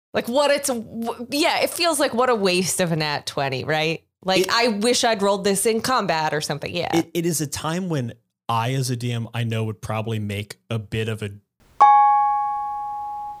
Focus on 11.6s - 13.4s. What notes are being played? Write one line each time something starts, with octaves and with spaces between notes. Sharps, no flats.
G#5 C#6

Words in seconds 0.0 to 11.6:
Like what it's yeah, it feels like what a waste of a nat 20, right? Like It- I wish I'd rolled this in combat or something. Yeah. it, it is a time when I, as a DM, I know would probably make a bit of a